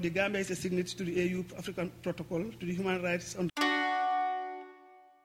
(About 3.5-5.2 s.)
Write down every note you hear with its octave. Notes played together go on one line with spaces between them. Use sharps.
D4 F#4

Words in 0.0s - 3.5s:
The Gambia is a signatory to the AU African Protocol to the Human Rights on,